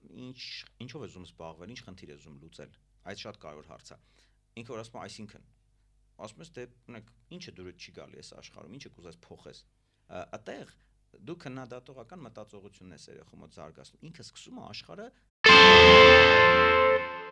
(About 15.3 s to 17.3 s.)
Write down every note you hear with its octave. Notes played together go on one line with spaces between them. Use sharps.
A4 C5